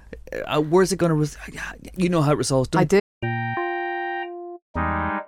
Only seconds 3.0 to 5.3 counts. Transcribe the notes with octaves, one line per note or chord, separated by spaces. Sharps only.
A#2 G5 A#5
F4
E2 G3 G#3 D#4